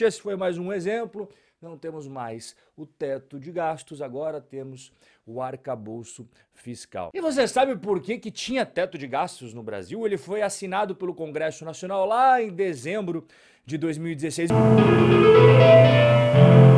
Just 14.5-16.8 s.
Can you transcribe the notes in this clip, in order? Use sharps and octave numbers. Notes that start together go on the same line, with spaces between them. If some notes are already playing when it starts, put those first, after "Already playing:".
Already playing: E2 B2 A3 E4
G#4
F4
F4
G#4
A4
B2 B3 B4
C5
E5
D5
C3 F3 A3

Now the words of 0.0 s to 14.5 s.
Esse foi mais um exemplo não temos mais o teto de gastos, agora temos o arcabouço fiscal. E você sabe por que, que tinha teto de gastos no Brasil? Ele foi assinado pelo Congresso Nacional lá em dezembro de 2016.